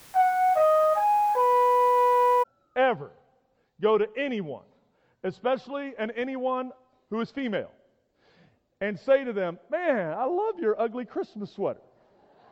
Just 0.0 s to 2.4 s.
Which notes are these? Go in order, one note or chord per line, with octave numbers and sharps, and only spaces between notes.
F#5
D#5
G#5
B4